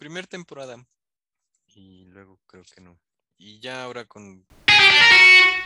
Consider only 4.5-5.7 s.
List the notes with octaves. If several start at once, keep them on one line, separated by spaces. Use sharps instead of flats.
G#4
G4
D4
A#4
F#4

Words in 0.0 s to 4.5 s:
primer temporada. Y luego creo que no. Y ya ahora con,